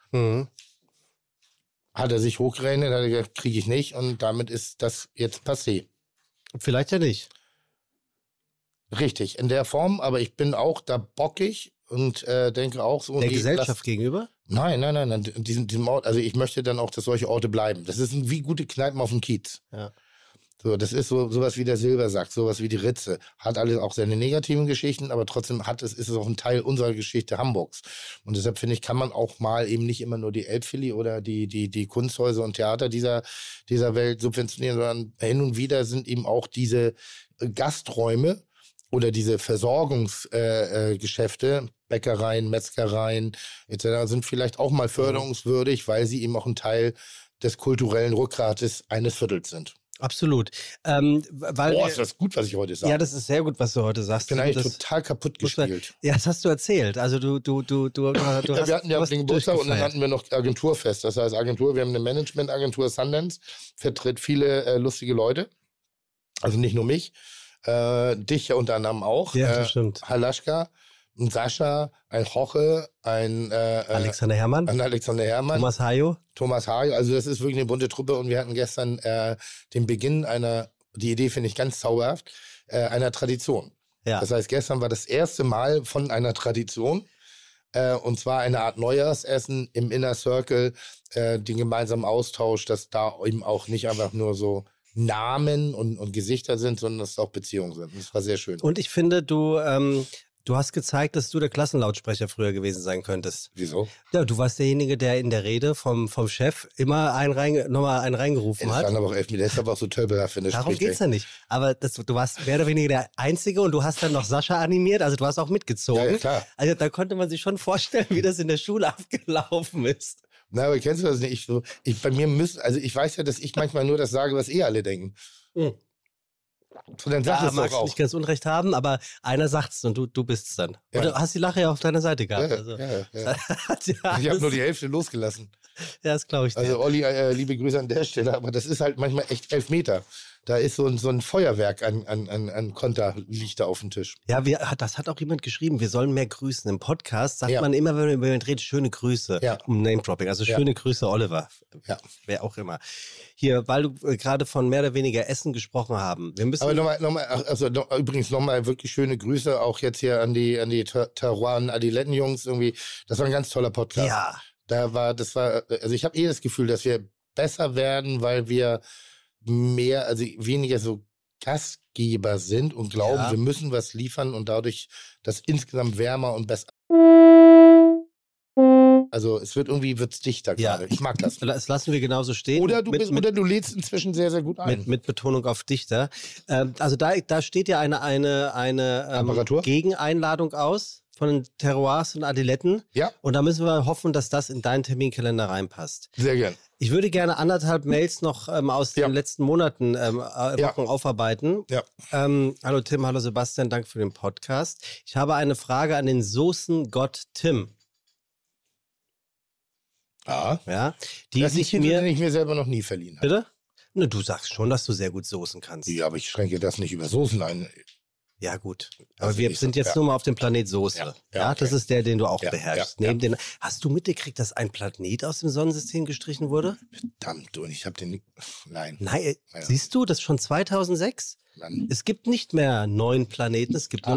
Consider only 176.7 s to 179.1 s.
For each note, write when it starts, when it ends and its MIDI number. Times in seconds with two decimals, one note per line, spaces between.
176.92 177.96 64
178.58 178.98 60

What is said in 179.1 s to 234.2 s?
Also es wird irgendwie wird's dichter Ja. gerade. Ich mag das. Das lassen wir genauso stehen. Oder du mit, bist, mit, oder du lädst inzwischen sehr, sehr gut ein. mit, mit Betonung auf Dichter. Ähm, also da, da steht ja eine, eine, eine ähm? Gegeneinladung aus von den Terroirs und Adiletten. ja, Und da müssen wir hoffen, dass das in deinen Terminkalender reinpasst. sehr gern. Ich würde gerne anderthalb Mails noch ähm, aus Ja. den letzten Monaten, ähm, äh, Ja. Aufarbeiten. Ja. Ähm, hallo Tim, hallo Sebastian, danke für den Podcast. Ich habe eine Frage an den Soßengott Tim. Ah, Ja, die das sich Titel, den mir. ich mir selber noch nie verliehen habe. Bitte? Ne, du sagst schon, dass du sehr gut Soßen kannst. Ja, aber ich schränke das nicht über Soßen ein. Ja, gut. Aber Also wir sind jetzt ja. nur mal auf dem Planet Soße. Ja, Ja, ja, okay. das ist der, den du auch beherrschst. Neben Den, hast du mitgekriegt, dass ein Planet aus dem Sonnensystem gestrichen wurde? Verdammt, und ich habe den nicht. Nein, Nein, äh, siehst du, das ist schon 2006. Mann, Es gibt nicht mehr neun Planeten, es gibt nur Ah.